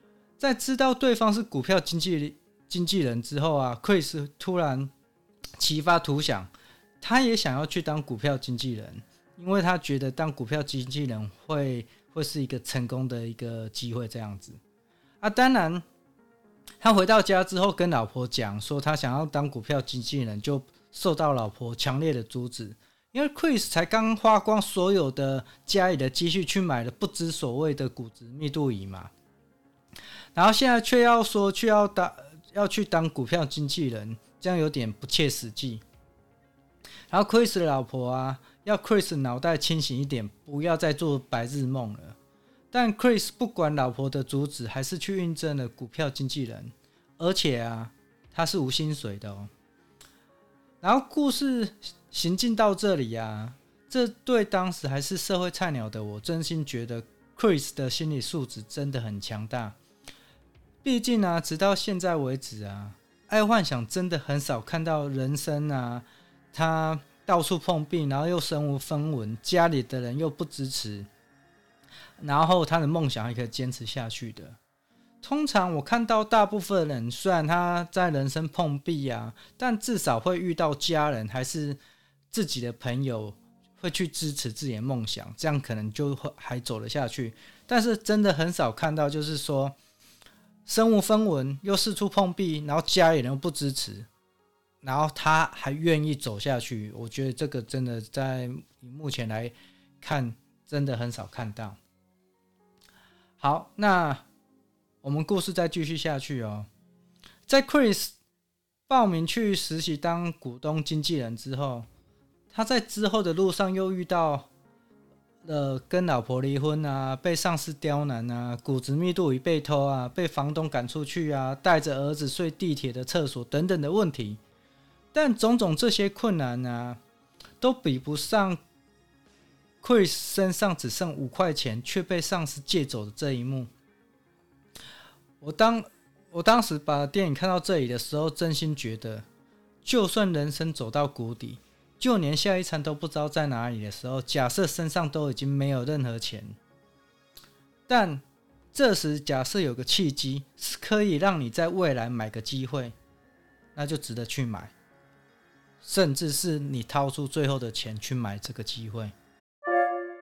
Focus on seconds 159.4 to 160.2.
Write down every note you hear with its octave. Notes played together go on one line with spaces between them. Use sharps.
F4 C#5 D5 F5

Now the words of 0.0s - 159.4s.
在知道对方是股票经纪 经纪人之后啊，Chris 突然 启发图想。他也想要去当股票经纪人，因为他觉得当股票经纪人会会是一个成功的一个机会，这样子啊。当然，他回到家之后跟老婆讲说他想要当股票经纪人，就受到老婆强烈的阻止，因为 Chris 才刚花光所有的家里的积蓄去买了不知所谓的骨质密度仪嘛，然后现在却要说去要当要去当股票经纪人，这样有点不切实际。然后 Chris 的老婆啊，要 Chris 脑袋清醒一点，不要再做白日梦了。但 Chris 不管老婆的阻止，还是去应征了股票经纪人，而且啊，他是无薪水的哦。然后故事行进到这里啊，这对当时还是社会菜鸟的我，真心觉得 Chris 的心理素质真的很强大。毕竟啊，直到现在为止啊，爱幻想真的很少看到人生啊。他到处碰壁，然后又身无分文，家里的人又不支持，然后他的梦想还可以坚持下去的。通常我看到大部分人，虽然他在人生碰壁啊，但至少会遇到家人还是自己的朋友会去支持自己的梦想，这样可能就会还走得下去。但是真的很少看到，就是说身无分文又四处碰壁，然后家里人又不支持。然后他还愿意走下去，我觉得这个真的在目前来看，真的很少看到。好，那我们故事再继续下去哦。在 Chris 报名去实习当股东经纪人之后，他在之后的路上又遇到了跟老婆离婚啊，被上司刁难啊，骨质密度已被偷啊，被房东赶出去啊，带着儿子睡地铁的厕所等等的问题。但种种这些困难啊，都比不上 Chris 身上只剩五块钱却被上司借走的这一幕。我当。我当时把电影看到这里的时候，真心觉得，就算人生走到谷底，就连下一餐都不知道在哪里的时候，假设身上都已经没有任何钱，但这时假设有个契机是可以让你在未来买个机会，那就值得去买，甚至是你掏出最后的钱去买这个机会